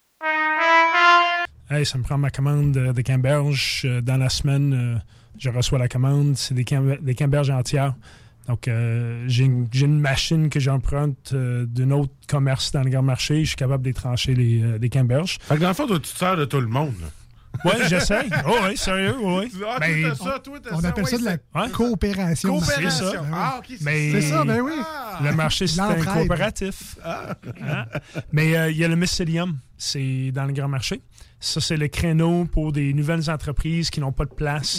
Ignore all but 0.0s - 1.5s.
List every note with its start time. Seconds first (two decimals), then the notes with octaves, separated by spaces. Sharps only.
0.23 D#4
0.58 E4
0.94 F4